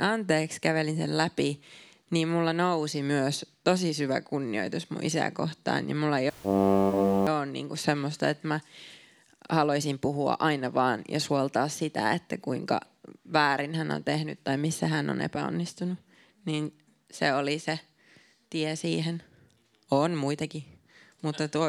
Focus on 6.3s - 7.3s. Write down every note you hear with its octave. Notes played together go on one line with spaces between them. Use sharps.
G2
G2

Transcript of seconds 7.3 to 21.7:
ole niinku semmoista, että mä haluaisin puhua aina vaan ja suoltaa sitä, että kuinka väärin hän on tehnyt tai missä hän on epäonnistunut. Niin se oli se tie siihen. On muitakin, mutta tuo